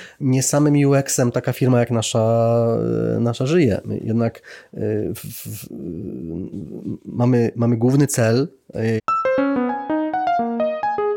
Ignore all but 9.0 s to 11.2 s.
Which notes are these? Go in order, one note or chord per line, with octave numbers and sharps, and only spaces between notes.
E6
C5
C#4
B3
G#5
D#4
F#5
F5
A#3
D#5
G#5
G#4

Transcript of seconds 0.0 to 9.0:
nie samym UX-em taka firma jak nasza, nasza żyje. Jednak w, w, mamy, mamy główny cel,